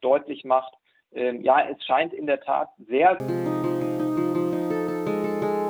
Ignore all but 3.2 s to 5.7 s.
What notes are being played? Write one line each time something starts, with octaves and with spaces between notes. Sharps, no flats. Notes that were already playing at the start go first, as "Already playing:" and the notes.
Already playing: C3 G#3
F3
D#4
F3
D#4
D#4
F3
F3
D#4
A4
A4
G#3
A4
G#3